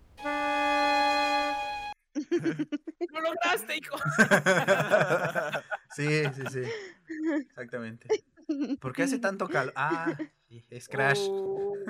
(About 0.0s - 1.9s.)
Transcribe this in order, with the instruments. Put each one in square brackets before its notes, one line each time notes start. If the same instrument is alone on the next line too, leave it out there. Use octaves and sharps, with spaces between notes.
[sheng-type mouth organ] D4 [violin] G#5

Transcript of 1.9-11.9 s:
¡Lo lograste, hijo! Sí, sí, sí. Exactamente. ¿Por qué hace tanto calor? Ah, es Crash. Oh,